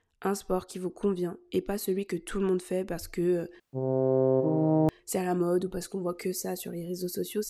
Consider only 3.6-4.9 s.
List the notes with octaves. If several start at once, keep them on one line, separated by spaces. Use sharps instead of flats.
C3
D#3